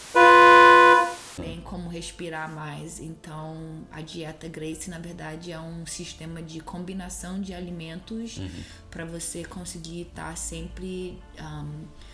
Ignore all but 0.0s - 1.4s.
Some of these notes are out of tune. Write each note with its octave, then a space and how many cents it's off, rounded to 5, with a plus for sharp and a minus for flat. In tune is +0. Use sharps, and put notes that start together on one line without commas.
F4 +0 B4 +0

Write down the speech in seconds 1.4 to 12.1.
nem como respirar mais. Então, a dieta Grace, na verdade, é um sistema de combinação de alimentos uhum. para você conseguir estar tá sempre um,